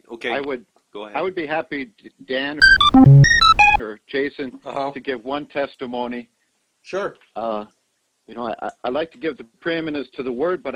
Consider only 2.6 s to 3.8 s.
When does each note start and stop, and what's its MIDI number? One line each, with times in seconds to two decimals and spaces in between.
2.62 2.76 91
2.81 2.89 86
2.94 3.04 60
3.06 3.23 49
3.24 3.39 94
3.41 3.52 88
3.59 3.75 80